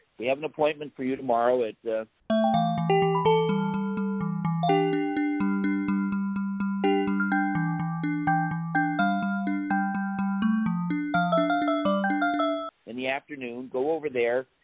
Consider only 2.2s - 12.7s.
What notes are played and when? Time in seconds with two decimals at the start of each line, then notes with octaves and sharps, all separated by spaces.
2.30 A3 E5
2.44 G5
2.54 E3 F5
2.78 E3
2.90 G4 G5
3.02 E3
3.15 B5
3.25 E3 A4 A5
3.49 G3
3.74 G3
3.97 G3
4.21 E3
4.45 E3
4.63 F5
4.68 D4 G4 G5
4.93 D4
5.17 D4
5.40 G3
5.64 D4
5.88 G3
6.12 G3
6.36 G3
6.60 G3
6.84 D4 G4 G5
7.07 G3
7.20 F6
7.32 D4 G5 G6
7.55 E3
7.79 E3
8.03 D4
8.27 E3 G5 G6
8.51 E3
8.75 D4 G5 G6
8.99 G3 F5 F6
9.22 G3
9.47 D4
9.70 G3 G5 G6
9.95 G3
10.19 G3
10.42 A3
10.66 F3
10.90 D4
11.14 F3 F5 F6
11.32 E5 E6
11.37 D4
11.50 F5 F6
11.62 D4
11.68 E5 E6
11.85 G3 D5 D6
12.04 G5 G6
12.10 D4
12.21 F5 F6
12.34 D4
12.39 E5 E6